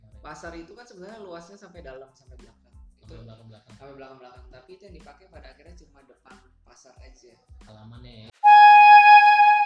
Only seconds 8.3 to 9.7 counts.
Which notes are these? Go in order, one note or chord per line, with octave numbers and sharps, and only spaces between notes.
G#5